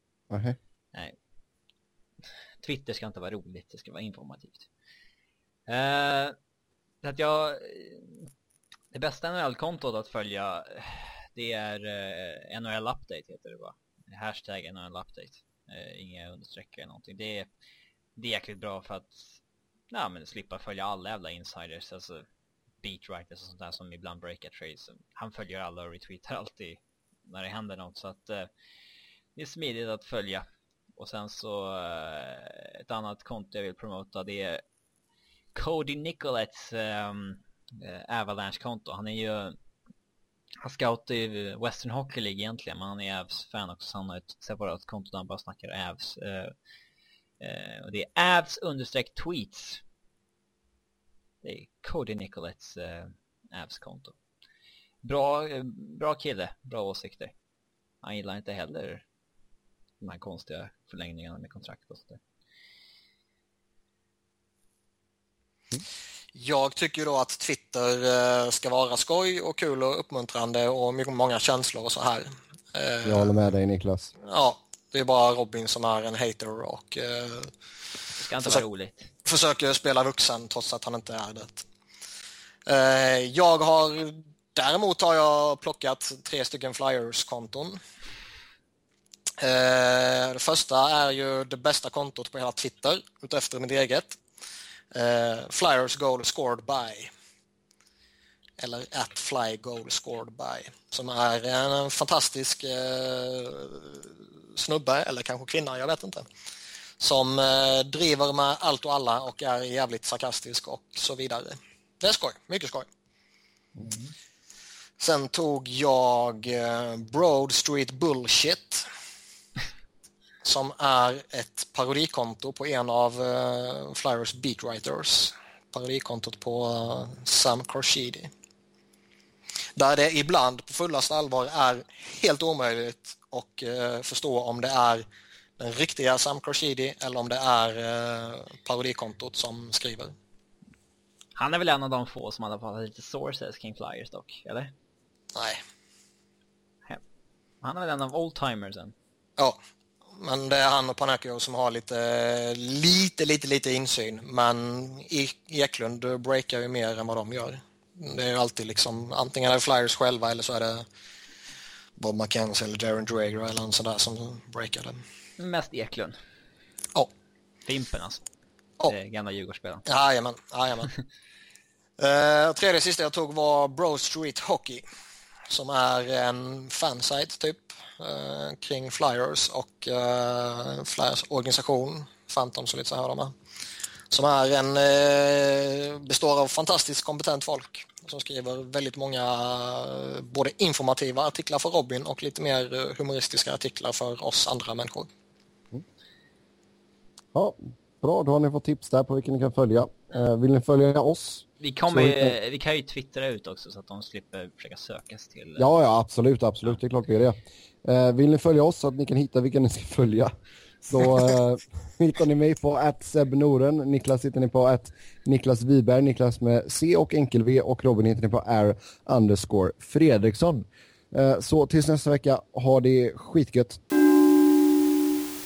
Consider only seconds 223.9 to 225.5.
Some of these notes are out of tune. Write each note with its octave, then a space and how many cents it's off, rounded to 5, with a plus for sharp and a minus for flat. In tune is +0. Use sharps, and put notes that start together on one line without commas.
D4 +15 F#4 +0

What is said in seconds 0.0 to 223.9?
-huh. Nej. Twitter ska inte vara roligt, det ska vara informativt. Uh, att jag, eh, det bästa NHL-kontot att följa, eh, det är eh, NHL Update heter det va? Hashtag NHL Update. Eh, inga understreck eller någonting. Det är, det är jäkligt bra för att ja, men slippa följa alla jävla insiders, alltså beatwriters och sånt där som ibland breakar trades. Han följer alla och retweetar alltid när det händer något så att eh, det är smidigt att följa. Och sen så eh, ett annat konto jag vill promota det är Cody Nicolets ehm, eh, Avalanche-konto. Han är ju han scoutar ju Western Hockey League egentligen, men han är Avs-fan också, så han har ett separat konto där han bara snackar Avs. Eh, uh, och det är Avs understreck tweets. Det är Cody Nicolets uh, Avs-konto. Bra, eh, bra kille, bra åsikter. Han gillar inte heller de här konstiga förlängningarna med kontrakt och sådär. Mm. Jag tycker då att Twitter eh, ska vara skoj och kul och uppmuntrande och mycket, många känslor och så här. Eh, jag håller med dig Niklas. Ja, det är bara Robin som är en hater och eh, det ska inte vara roligt. försöker spela vuxen trots att han inte är det. Jag har däremot har jag plockat tre stycken Flyers-konton. Det första är ju det bästa kontot på hela Twitter utefter mitt eget. Uh, Flyers goal scored by. Eller at fly goal scored by. Som är en fantastisk uh, snubbe eller kanske kvinna, jag vet inte. Som uh, driver med allt och alla och är jävligt sarkastisk och så vidare. Det är skoj, mycket skoj. Mm. Sen tog jag Broad Street Bullshit som är ett parodikonto på en av uh, Flyers beatwriters. Parodikontot på uh, Sam Khorshidi. Där det ibland på fullaste allvar är helt omöjligt att uh, förstå om det är den riktiga Sam Khorshidi eller om det är uh, parodikontot som skriver. Han är väl en av de få som hade fått lite sources kring Flyers dock, eller? Nej. Han är väl en av oldtimersen? Ja, men det är han och Panacchio som har lite, lite, lite, lite insyn. Men Eklund breakar ju mer än vad de gör. Det är ju alltid liksom, antingen är det Flyers själva eller så är det Bob McKenzie eller Darren Drager eller någon sån där som breakar det. Mest Eklund. Ja. Oh. Fimpen alltså. Oh. Det gamla Djurgårdsspelaren. Jajamän, jajamän. uh, tredje sista jag tog var Bro Street Hockey. Som är en fansite typ eh, kring Flyers och eh, Flyers organisation, Phantoms och lite så här de är. Som är en, eh, består av fantastiskt kompetent folk som skriver väldigt många både informativa artiklar för Robin och lite mer humoristiska artiklar för oss andra människor. Mm. Ja, bra. Då har ni fått tips där på vilken ni kan följa. Vill ni följa oss? Vi, kommer ju, vi kan ju twittra ut också så att de slipper försöka söka sig till... Ja, ja, absolut, absolut. Ja. Det är klart vi gör det. Eh, vill ni följa oss så att ni kan hitta vilka ni ska följa så eh, hittar ni mig på att Sebnoren, Niklas hittar ni på att Niklas Wiberg, Niklas med C och enkel V och Robin hittar ni på R underscore Fredriksson. Eh, så tills nästa vecka, ha det skitgött.